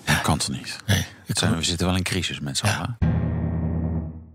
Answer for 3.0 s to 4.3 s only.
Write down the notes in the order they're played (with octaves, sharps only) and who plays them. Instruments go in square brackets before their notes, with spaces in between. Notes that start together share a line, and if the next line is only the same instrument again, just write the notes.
[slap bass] E2 G2 A#2 D#3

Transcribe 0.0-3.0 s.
Dat kan toch niet? Nee. Zijn, we zitten wel in crisis met z'n allen.